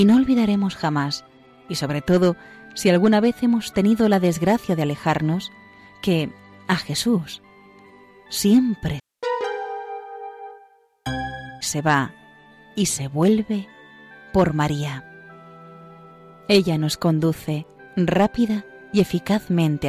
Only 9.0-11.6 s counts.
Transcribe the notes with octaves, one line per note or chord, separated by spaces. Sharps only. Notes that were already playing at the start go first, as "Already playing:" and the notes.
A#4 B4 A#5 B5
G#4 A#4 G5
C2 C3 G5 G#6